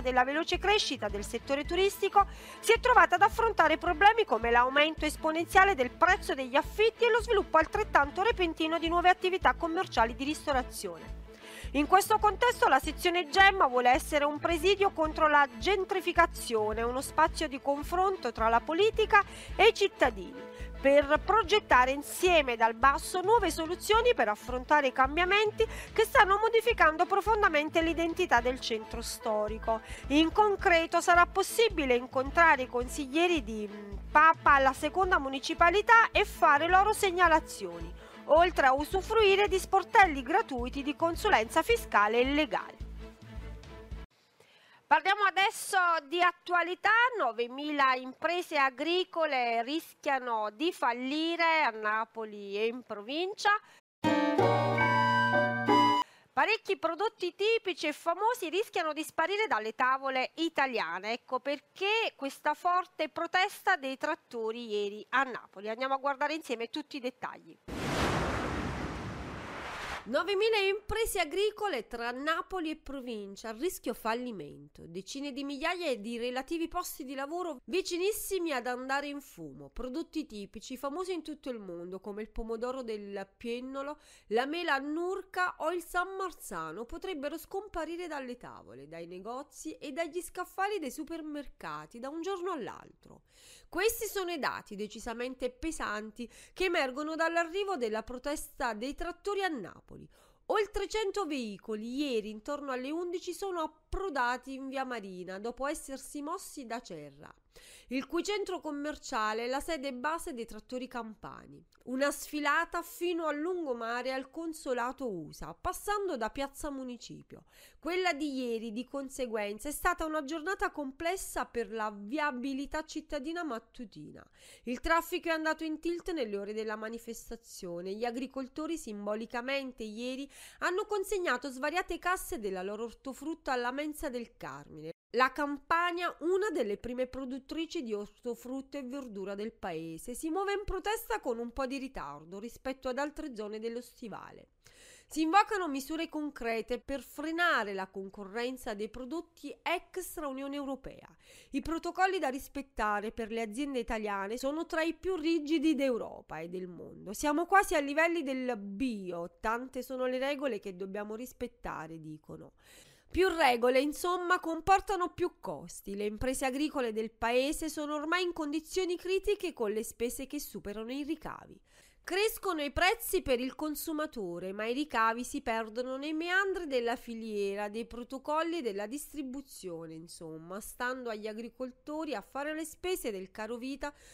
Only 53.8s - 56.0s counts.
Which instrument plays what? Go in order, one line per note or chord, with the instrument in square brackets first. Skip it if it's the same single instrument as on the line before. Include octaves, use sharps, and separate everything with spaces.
[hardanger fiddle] D4 [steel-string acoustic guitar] D#4 C5 E5
[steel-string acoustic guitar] A#2 C#5 [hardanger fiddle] D#4 G#5 [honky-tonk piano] G4 A#4 F#5
[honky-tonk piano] A5 C#7 [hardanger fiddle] B5 [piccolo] G6
[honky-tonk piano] D5 F#5
[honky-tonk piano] D4 G#4 [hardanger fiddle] B5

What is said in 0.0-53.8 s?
della veloce crescita del settore turistico, si è trovata ad affrontare problemi come l'aumento esponenziale del prezzo degli affitti e lo sviluppo altrettanto repentino di nuove attività commerciali di ristorazione. In questo contesto la sezione Gemma vuole essere un presidio contro la gentrificazione, uno spazio di confronto tra la politica e i cittadini per progettare insieme dal basso nuove soluzioni per affrontare i cambiamenti che stanno modificando profondamente l'identità del centro storico. In concreto sarà possibile incontrare i consiglieri di Papa alla seconda municipalità e fare loro segnalazioni, oltre a usufruire di sportelli gratuiti di consulenza fiscale e legale. Parliamo adesso di attualità, 9.000 imprese agricole rischiano di fallire a Napoli e in provincia.